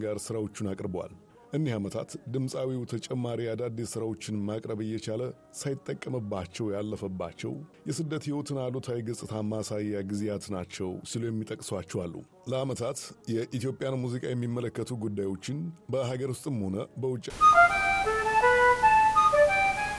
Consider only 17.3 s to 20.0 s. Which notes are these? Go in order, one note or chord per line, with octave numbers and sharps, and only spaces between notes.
D#6
F5
G5
A4
A5
B4
A5
D#6
D5
G5
G#5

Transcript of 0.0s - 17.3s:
ጋር ሥራዎቹን አቅርበዋል። እኒህ ዓመታት ድምፃዊው ተጨማሪ አዳዲስ ሥራዎችን ማቅረብ እየቻለ ሳይጠቀምባቸው ያለፈባቸው የስደት ሕይወትን አሉታዊ ገጽታ ማሳያ ጊዜያት ናቸው ሲሉ የሚጠቅሷቸው አሉ። ለዓመታት የኢትዮጵያን ሙዚቃ የሚመለከቱ ጉዳዮችን በሀገር ውስጥም ሆነ በውጭ